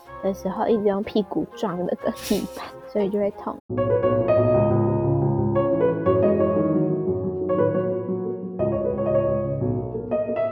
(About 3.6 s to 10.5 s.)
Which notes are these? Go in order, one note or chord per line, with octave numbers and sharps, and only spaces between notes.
B1
C#5
A#2 B4
B1 C#5
A#2
D#5
B1
C#2
C#2
C#2
C#3
C#2
C#2
C#4 C#5
E3
B4
E3
F#2 C#5
G#3 D#5
E3 C#5
D#3
F#3
F#3
F#2
F#3
D#3
C#5
A#2 B4
F#3 C#5
A#2
F#3
A#3
F#3
C#2 D#5
C#5
C#2
B4
C#2 C#5
D#5
C#2 C#5
C#2
C#3
B1
A#3
A#3
A#3 D#5
A#3
E5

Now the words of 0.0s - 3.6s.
的时候一直用屁股撞那个地板，所以就会痛。